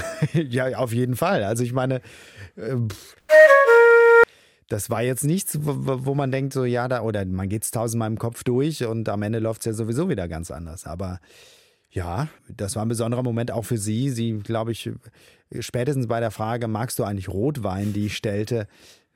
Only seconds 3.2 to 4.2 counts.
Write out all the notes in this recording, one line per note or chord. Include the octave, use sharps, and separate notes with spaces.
D#5
C#5
A#4